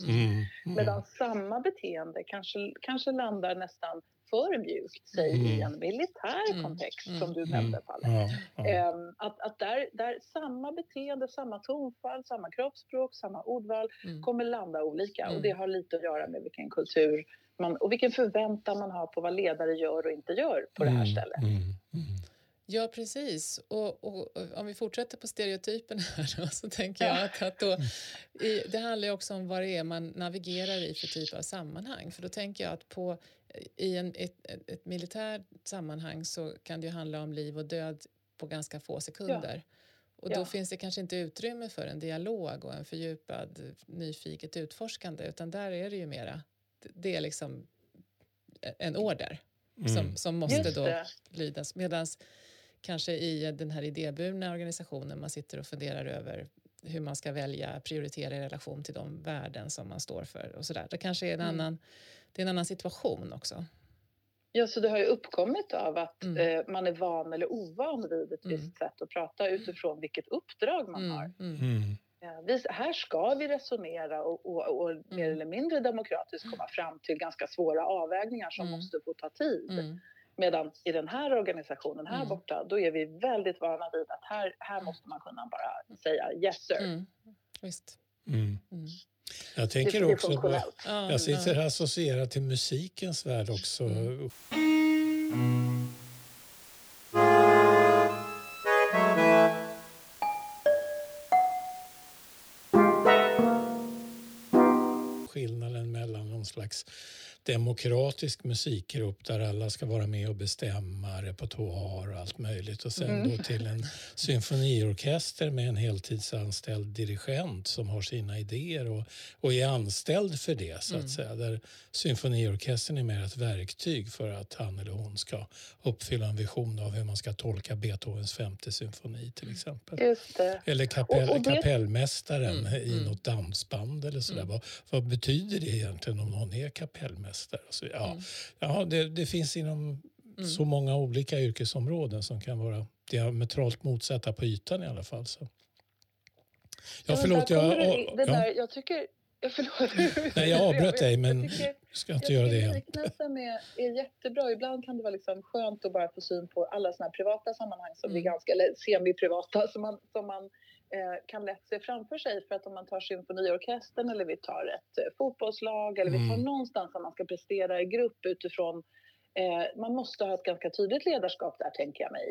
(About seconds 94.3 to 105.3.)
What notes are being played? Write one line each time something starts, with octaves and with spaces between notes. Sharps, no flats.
D#4
B2
A2 G#3 F4 G#4
E6
G#4 B4 C#5 D#5
F#3 G#3 A3 C#5 E5
E3 A3 E4 B4 E5
G#5
D5
F#5
G#3 F4 G4
A4 B4 D#5 E5 F#5 A#5
A#3
B3 D#4 F4 G4